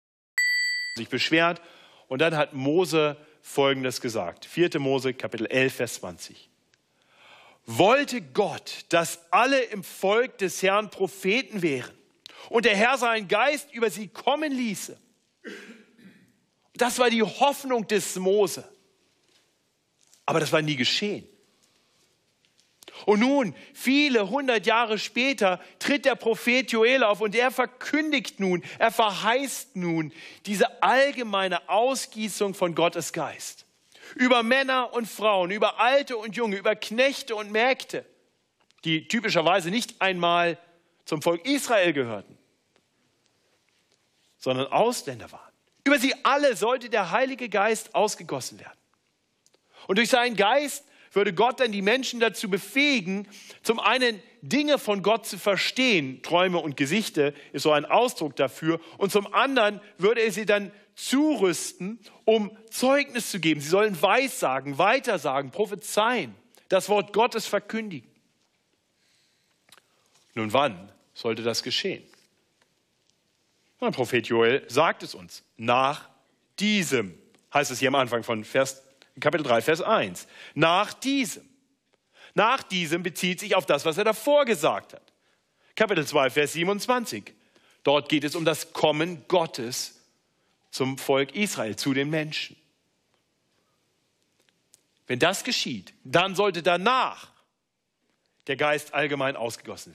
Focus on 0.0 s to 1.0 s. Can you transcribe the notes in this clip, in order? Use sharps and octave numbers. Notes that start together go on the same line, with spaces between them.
B6